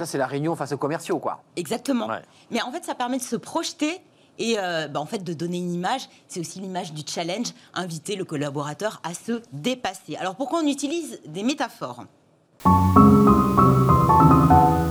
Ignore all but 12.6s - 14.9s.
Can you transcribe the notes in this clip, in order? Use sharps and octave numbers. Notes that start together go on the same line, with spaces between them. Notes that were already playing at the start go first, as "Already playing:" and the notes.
F#2 A5 C#6
C#3 G#3 C4 C#6 E6
C2 C6 D#6
C3 F#3 C4 C#6 E6
E2 C6 D#6
A5 C#6
C#3 E3 C4 E6
C6 D#6
E2 F#5 A5